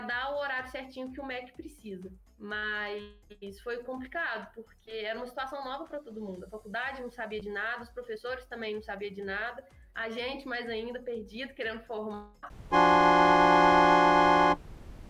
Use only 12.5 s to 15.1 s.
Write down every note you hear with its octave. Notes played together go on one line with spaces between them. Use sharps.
F3 D4 F#4 G#5 C6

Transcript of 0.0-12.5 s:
dar o horário certinho que o MEC precisa. Mas foi complicado, porque era uma situação nova para todo mundo. A faculdade não sabia de nada, os professores também não sabiam de nada, a gente mais ainda perdido, querendo formar,